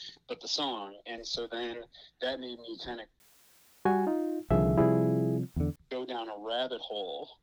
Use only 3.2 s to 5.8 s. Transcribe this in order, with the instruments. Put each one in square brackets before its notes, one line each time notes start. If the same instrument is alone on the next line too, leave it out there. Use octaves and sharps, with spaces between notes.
[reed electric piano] G3 F#4 G#5
D#4 F4
[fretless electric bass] C2 D3 D#3 [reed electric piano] F3 G#4 E5
[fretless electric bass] C3 F3 G3 [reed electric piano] E4 G#4
[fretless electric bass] E2 D3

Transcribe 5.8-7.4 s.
go down a rabbit hole